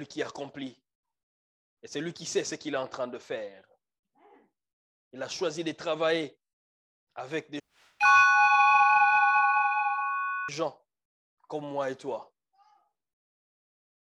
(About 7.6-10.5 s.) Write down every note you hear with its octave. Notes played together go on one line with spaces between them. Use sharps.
G#5 C#6 F#6 D#7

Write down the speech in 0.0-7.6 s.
lui qui accomplit. Et c'est lui qui sait ce qu'il est en train de faire. Il a choisi de travailler avec des